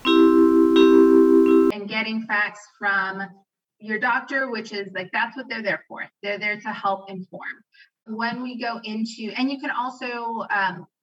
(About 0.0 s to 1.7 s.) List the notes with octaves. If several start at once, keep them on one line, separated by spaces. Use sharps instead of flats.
C4 E4 G4
C4 E4 G4
C4 E4 G4